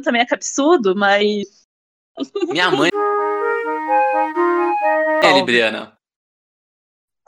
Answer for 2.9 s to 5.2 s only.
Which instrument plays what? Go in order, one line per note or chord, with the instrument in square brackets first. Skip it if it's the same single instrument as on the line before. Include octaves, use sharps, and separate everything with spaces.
[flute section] D#4 [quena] G#4
[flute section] D#4
A#4
D#4
[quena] C5 [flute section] G#5
[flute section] D#4
[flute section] D#4 [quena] F4
[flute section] G#5
[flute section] D#4 [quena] D#5
[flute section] D#4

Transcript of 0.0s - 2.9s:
também é cabeçudo, mas. Minha mãe